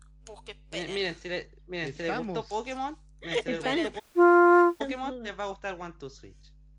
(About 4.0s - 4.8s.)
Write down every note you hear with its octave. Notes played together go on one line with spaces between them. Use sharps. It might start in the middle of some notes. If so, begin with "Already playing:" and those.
F4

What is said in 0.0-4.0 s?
Pues qué Miren, pena. miren, si, le, miren, si les gustó Pokémon, miren, si les gustó.